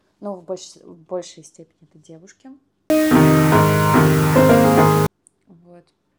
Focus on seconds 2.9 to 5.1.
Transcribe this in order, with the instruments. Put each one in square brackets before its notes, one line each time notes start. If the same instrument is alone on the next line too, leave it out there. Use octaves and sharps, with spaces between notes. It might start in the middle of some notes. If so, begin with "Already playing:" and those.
Already playing: [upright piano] D#4 D#5
F2 C3 D#3
G#2 D#3
F2 C3 D#3
G#2 D#3 C4 C5
A#3 A#4
G#4
G#2 D#3 G#4